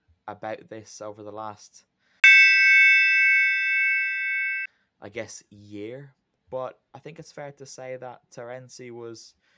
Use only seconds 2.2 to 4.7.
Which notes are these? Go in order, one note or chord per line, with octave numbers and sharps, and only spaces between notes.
G6 B6 C#7 E7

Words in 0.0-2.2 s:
about this over the last,